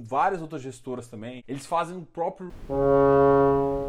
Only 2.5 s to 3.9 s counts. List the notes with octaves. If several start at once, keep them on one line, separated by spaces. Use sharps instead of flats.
C#3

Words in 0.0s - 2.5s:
várias outras gestoras também. Eles fazem o próprio